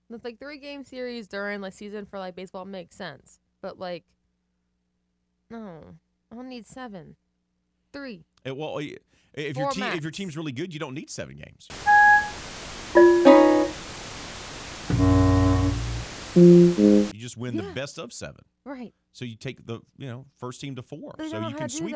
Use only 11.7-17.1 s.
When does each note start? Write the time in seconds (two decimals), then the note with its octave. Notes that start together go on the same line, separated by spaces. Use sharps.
11.87 G#5
12.95 F4 D5
13.25 C#4 D#4 B4 C#5
14.90 A#1 F#2
16.36 F3
16.78 G#2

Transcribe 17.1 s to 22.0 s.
You just win the best of seven. Right. So you take the you know first team to four, They so you can sweep